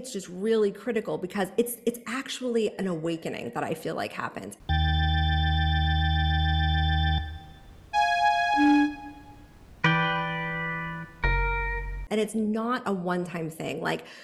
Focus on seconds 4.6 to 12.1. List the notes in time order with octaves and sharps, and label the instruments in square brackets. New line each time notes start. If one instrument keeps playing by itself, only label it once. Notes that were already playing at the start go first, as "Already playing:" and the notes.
[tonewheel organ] D#2 G5 A6
[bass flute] F5 [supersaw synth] G#5
[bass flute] D4
[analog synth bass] E3 [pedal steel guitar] B4 D5 G5
[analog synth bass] F#1 [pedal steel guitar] A#4